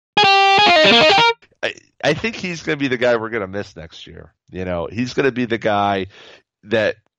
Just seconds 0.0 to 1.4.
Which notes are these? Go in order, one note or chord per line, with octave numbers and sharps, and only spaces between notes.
G#4
G4
G#4
F4
D#4
G3
A#3
D#4
G4
A#4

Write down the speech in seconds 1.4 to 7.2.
I, I think he's going to be the guy we're going to miss next year. You know, he's going to be the guy that